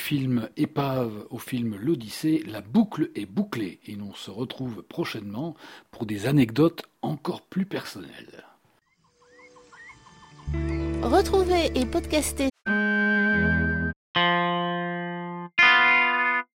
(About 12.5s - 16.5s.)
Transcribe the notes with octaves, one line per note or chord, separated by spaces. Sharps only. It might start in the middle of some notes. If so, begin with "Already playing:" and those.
G#3 G6
E2
F3
B3 F4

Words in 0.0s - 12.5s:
film Épave au film L'Odyssée, la boucle est bouclée et l'on se retrouve prochainement pour des anecdotes encore plus personnelles. Retrouvez et podcastez